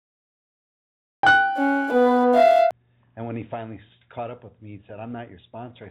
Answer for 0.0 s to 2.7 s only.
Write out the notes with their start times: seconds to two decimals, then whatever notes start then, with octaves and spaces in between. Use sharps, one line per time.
1.23 G5 F#6
1.58 C#4
1.92 B3 B4
2.34 E5 F5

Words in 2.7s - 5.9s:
And when he finally caught up with me, he said, I'm not your sponsor.